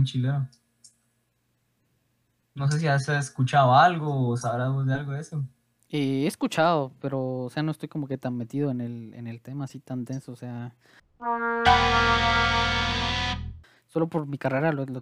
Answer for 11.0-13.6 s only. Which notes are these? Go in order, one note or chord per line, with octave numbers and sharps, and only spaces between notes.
A#3
E1 F3 B3 F#5 G5 B5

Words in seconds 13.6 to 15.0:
solo por mi carrera lo, lo